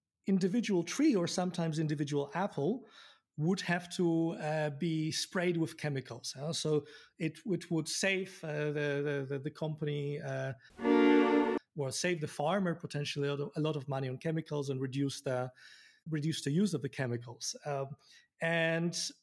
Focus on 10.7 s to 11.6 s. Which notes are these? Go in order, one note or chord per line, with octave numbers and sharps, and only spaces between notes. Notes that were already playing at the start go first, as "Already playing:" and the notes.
A#3 D4 F#4 A4 A#4